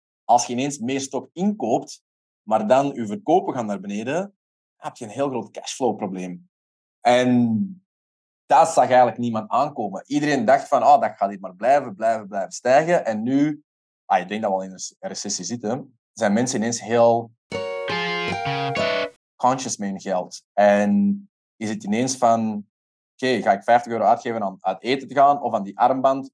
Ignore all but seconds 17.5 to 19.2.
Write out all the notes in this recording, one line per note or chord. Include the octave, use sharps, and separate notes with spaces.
F#4 A#4 C#5
F3 F4 G#4
A#4 F5 G5
C#3
D4 B4 C#5 D#5 E5